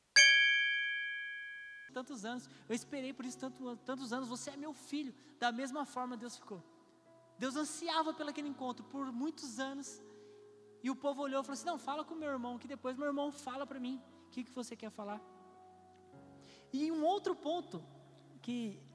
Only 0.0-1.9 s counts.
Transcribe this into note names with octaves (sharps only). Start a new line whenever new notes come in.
G#6 C#7 D7 G7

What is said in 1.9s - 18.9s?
tantos anos, eu esperei por isso tanto, tantos anos, você é meu filho. Da mesma forma Deus ficou. Deus ansiava pelo aquele encontro por muitos anos. E o povo olhou e falou assim: Não, fala com meu irmão, que depois meu irmão fala para mim o que, que você quer falar. E um outro ponto, que